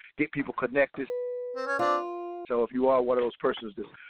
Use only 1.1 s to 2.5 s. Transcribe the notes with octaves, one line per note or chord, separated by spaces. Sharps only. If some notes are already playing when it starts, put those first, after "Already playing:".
Already playing: B4
C4
C#4
C4 D4 F4